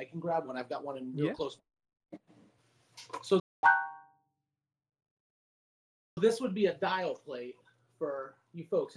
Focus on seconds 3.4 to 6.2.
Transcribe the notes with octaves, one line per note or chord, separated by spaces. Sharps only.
G5 A5 A#5 C#6 F#6 G6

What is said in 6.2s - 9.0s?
this would be a dial plate for you folks